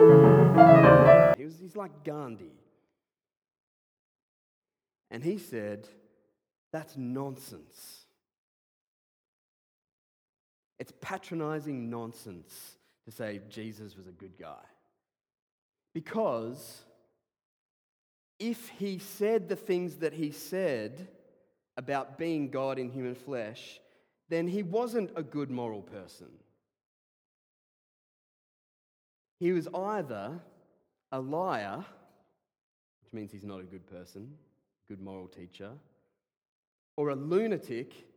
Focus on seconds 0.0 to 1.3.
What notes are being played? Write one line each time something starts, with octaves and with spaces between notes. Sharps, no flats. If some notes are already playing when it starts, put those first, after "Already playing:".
Already playing: E3 A4
C#3
F#2
F#2
E3 F5
C#3 E5
D#5
D#2 C5 D5
D#2
D5 E5
F3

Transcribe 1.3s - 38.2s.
He was, he's like Gandhi. And he said, that's nonsense. It's patronizing nonsense to say Jesus was a good guy. Because if he said the things that he said about being God in human flesh, then he wasn't a good moral person. He was either a liar, which means he's not a good person, good moral teacher, or a lunatic,